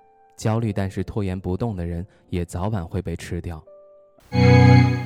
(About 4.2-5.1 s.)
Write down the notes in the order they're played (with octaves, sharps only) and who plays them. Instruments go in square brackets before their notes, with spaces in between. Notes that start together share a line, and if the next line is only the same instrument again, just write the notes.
[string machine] F#2 B2 B3 G#5 C7 C#7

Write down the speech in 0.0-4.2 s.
焦虑但是拖延不动的人也早晚会被吃掉。